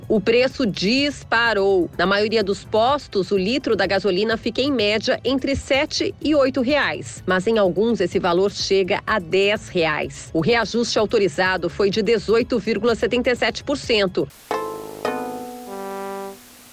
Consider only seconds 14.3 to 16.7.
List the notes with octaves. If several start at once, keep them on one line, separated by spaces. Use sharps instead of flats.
G#1 E3 A4 C5
B3 C4 A4 D#5
G3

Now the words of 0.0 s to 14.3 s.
O preço disparou. Na maioria dos postos, o litro da gasolina fica em média entre 7 e 8 reais. Mas em alguns esse valor chega a 10 reais. O reajuste autorizado foi de 18,77%.